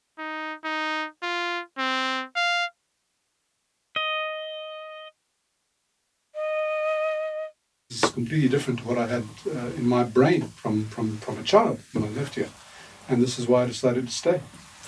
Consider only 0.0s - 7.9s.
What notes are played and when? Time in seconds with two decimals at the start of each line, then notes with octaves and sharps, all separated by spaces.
0.18 D#4
0.64 D#4
1.23 F4
1.78 C4
2.36 F5
3.96 D#5
6.35 D#5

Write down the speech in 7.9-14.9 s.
it's completely different to what I had uh, in my brain from, from, from a child when I left here. And this is why I decided to stay.